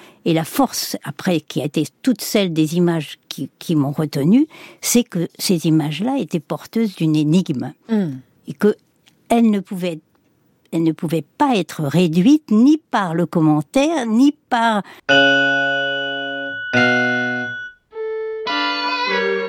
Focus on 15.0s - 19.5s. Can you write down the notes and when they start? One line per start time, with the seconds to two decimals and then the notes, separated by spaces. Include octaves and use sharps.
15.09 C#3 F#6 F#7
16.74 B2 F5 F#6
17.92 A4
18.47 D4 B4 F5
19.06 G3 G4 A#4 C#5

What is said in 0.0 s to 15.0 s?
Et la force, après, qui a été toute celle des images qui, qui m'ont retenu, c'est que ces images-là étaient porteuses d'une énigme. Hmm. Et que elles ne pouvaient elle ne pouvait pas être réduite ni par le commentaire, ni par